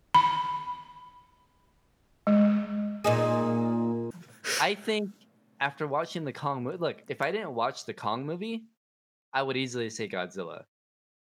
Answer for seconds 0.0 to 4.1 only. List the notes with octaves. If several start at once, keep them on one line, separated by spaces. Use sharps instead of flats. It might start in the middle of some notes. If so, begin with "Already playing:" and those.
B5
G#3
A#2 D#4 G#4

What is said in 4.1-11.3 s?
I think after watching the Kong movie, look, if I didn't watch the Kong movie, I would easily say Godzilla.